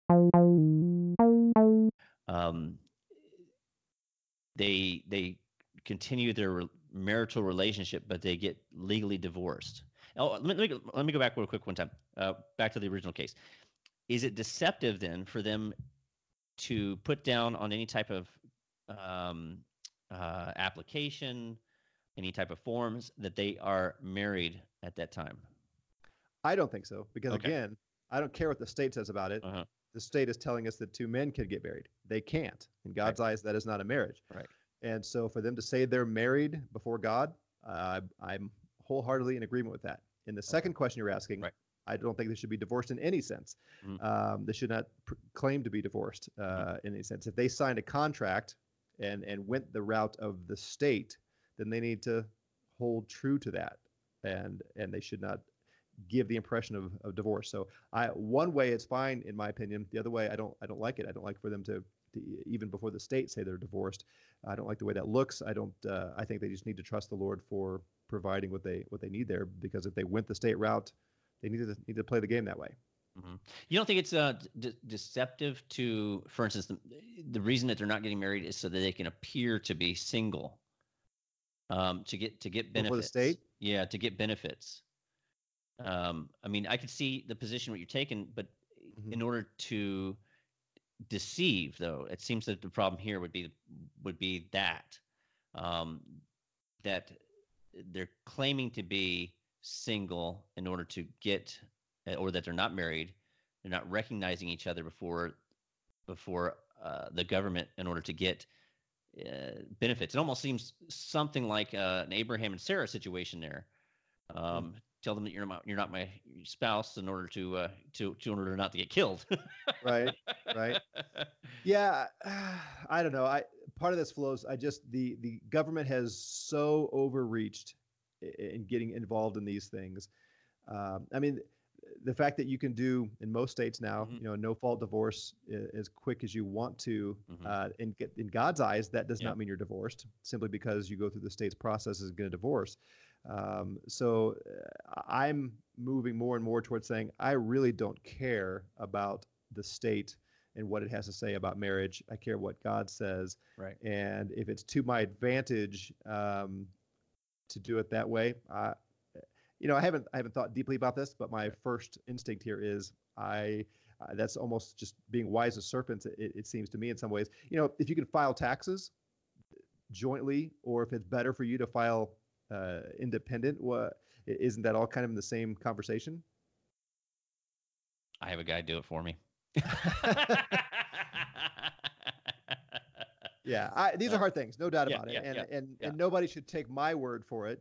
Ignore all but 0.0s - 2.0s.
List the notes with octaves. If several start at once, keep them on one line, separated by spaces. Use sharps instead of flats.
F3
F3
D#3
F3
A#3
A3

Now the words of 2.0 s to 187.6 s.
Um, they they continue their re- marital relationship, but they get legally divorced. Oh, let me, let me, let me go back real quick one time. Uh, back to the original case. Is it deceptive then for them to put down on any type of um, uh, application, any type of forms that they are married at that time? I don't think so because Okay. again, I don't care what the state says about it. Uh-huh. The state is telling us that two men can get married. They can't. In God's eyes, that is not a marriage. Right. And so for them to say they're married before God, uh, I'm wholeheartedly in agreement with that. In the second question you're asking, Right. I don't think they should be divorced in any sense. Mhm. Um, they should not pr- claim to be divorced uh, in any sense. If they signed a contract and and went the route of the state, then they need to hold true to that, and and they should not give the impression of, of divorce. So I one way it's fine in my opinion. The other way I don't I don't like it. I don't like for them to, to even before the state say they're divorced. I don't like the way that looks. I don't. Uh, I think they just need to trust the Lord for providing what they what they need there. Because if they went the state route, they need to need to play the game that way. You don't think it's uh, de- deceptive to, for instance, the, the reason that they're not getting married is so that they can appear to be single, um, to get to get benefits. The state? Yeah, to get benefits. Um, I mean, I could see the position what you're taking, but Mhm. in order to deceive, though, it seems that the problem here would be would be that um, that they're claiming to be single in order to get or that they're not married they're not recognizing each other before before uh, the government in order to get uh, benefits it almost seems something like uh, an abraham and sarah situation there um, tell them that you're not you're not my spouse in order to uh, to, to in order not to get killed Right. right. Yeah, I don't know. I part of this flows. I just the the government has so overreached in getting involved in these things. Um, I mean, the fact that you can do in most states now, Mhm. you know, no fault divorce as quick as you want to. Mhm. Uh, in get- in God's eyes, that does Yeah. not mean you're divorced. Simply because you go through the state's process is going to divorce. Um, so uh, I'm moving more and more towards saying I really don't care about the state and what it has to say about marriage. I care what God says. right And if it's to my advantage um, to do it that way, I, you know, I haven't I haven't thought deeply about this, but my first instinct here is I. Uh, that's almost just being wise as serpents. It, it seems to me in some ways. You know, if you can file taxes jointly, or if it's better for you to file uh, independent, what isn't that all kind of in the same conversation? i have a guy do it for me Yeah, I, these Uh, are hard things, no doubt yeah, about it. yeah, and yeah, and and nobody should take my word for it.